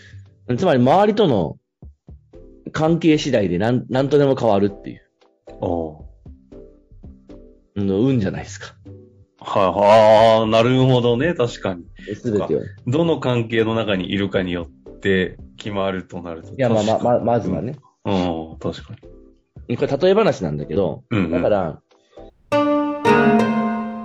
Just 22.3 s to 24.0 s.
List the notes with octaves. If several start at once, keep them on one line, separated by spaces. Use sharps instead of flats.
D4
D2 G#3 A#3
C5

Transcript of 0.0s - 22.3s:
つまり周りとの関係次第でなん、なんとでも変わるっていう、おーうん、運じゃないですか。はい、ああ、なるほどね。確かに。すべてを。いどの関係の中にいるかによって決まるとなると。や、まあまあ、まあ、まずはね。ね。うん、確かに。これ例え話なんだけど、うんうんだから、